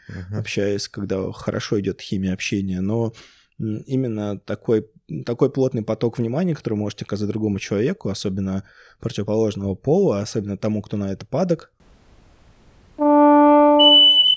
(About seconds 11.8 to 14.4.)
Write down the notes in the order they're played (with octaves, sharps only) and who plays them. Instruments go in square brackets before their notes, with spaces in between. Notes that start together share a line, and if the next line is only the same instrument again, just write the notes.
[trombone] D4
[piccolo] F#7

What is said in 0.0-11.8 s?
Мгм. общаюсь, когда хорошо идет химия общения, но именно такой, такой плотный поток внимания, который можете оказать другому человеку, особенно противоположного пола, особенно тому, кто на это падок,